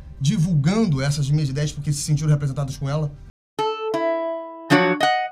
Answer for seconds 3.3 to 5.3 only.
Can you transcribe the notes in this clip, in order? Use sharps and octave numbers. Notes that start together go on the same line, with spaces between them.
A4
E4
F3 F#3 D4 F#4 C#5
D#5 F#5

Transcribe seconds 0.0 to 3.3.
divulgando essas minhas ideias porque se sentiram representados com ela,